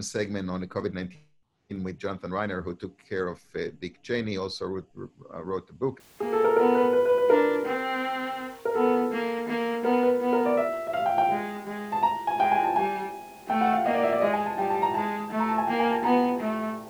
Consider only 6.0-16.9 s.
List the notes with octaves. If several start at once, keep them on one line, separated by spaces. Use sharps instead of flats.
A#3 G#4
A4
A#4
B3 A#4
B4
B4
B4
B4
D4 A#4
C4
A#4
B3 A4
A#3
A#3
B3 A#4
B4
B3
A#4
D5
E5
E5
F5
G5
G5
G#3
G#3
A5
A#5
G#5
G#3 G5
G#5
A5
G3 G#5
A3 G5
F#5
F5
A#3 D#5
D5
E5
D5
G#3 D#5
G#5
A5
G3 G5
A5
A#5
G#3 A5
A3
A#5
A5
G#5
A#3 G5
G#5
A5
B3 A#5
A3